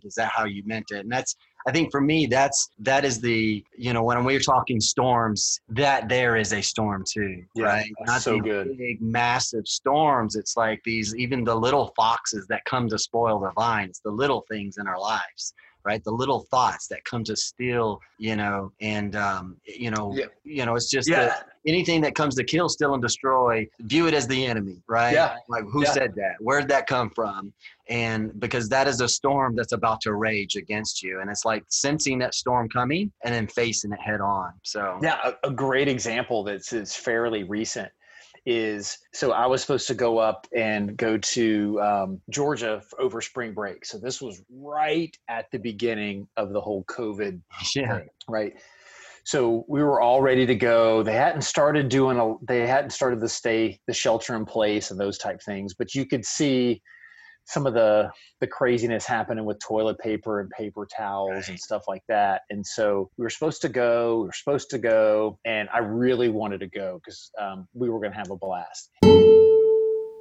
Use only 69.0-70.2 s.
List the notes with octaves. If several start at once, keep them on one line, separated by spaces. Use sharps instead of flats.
A4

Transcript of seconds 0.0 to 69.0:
Is that how you meant it? And that's, I think for me, that's, that is the, you know, when we're talking storms, that there is a storm too, yeah, right? Not so good. big, massive storms. It's like these, even the little foxes that come to spoil the vines, the little things in our lives right? The little thoughts that come to steal, you know, and um, you know, yeah. you know, it's just yeah. anything that comes to kill, steal, and destroy. View it as the enemy, right? Yeah. Like who yeah. said that? Where'd that come from? And because that is a storm that's about to rage against you, and it's like sensing that storm coming and then facing it head on. So yeah, a, a great example that's is fairly recent is so I was supposed to go up and go to um, Georgia over spring break. So this was right at the beginning of the whole COVID yeah. thing, right? So we were all ready to go. They hadn't started doing a, they hadn't started the stay, the shelter in place and those type things, but you could see some of the the craziness happening with toilet paper and paper towels right. and stuff like that. And so we were supposed to go. We were supposed to go, and I really wanted to go because um, we were going to have a blast.